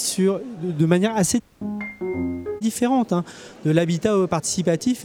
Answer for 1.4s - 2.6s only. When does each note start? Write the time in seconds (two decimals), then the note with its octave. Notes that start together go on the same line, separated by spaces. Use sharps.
1.61 G#3
1.81 C7
2.01 F#3
2.13 F2
2.46 G#4